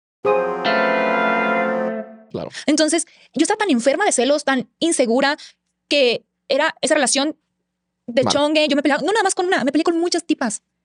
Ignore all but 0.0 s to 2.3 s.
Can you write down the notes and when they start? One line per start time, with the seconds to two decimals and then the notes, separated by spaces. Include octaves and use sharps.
0.25 F3 F#3 C4 G#4 C5 D#6
0.66 A3 C#4 B4 F5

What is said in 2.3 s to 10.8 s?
Claro. Entonces, yo estaba tan enferma de celos, tan insegura, que era esa relación de Mal. chongue. Yo me peleaba, no nada más con una, me peleé con muchas tipas.